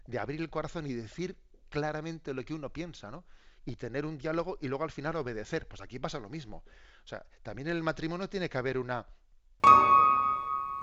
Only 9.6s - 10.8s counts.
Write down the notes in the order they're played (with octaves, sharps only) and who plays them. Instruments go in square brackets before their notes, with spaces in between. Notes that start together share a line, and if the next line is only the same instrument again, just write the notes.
[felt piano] C#6 D#6